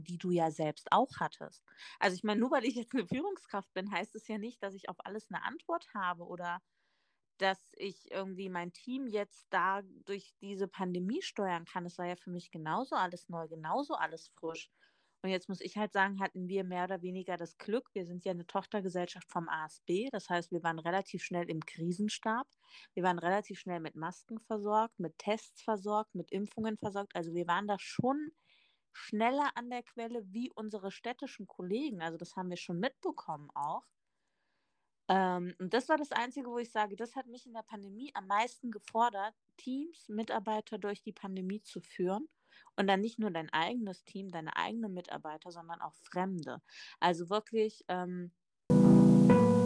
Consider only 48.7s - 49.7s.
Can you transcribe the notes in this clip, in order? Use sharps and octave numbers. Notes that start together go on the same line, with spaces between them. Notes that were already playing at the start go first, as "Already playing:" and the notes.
Already playing: C#3 E3 G3 B3 B4
C#3 E3 G3 B3
A2 F#3 A#3 B4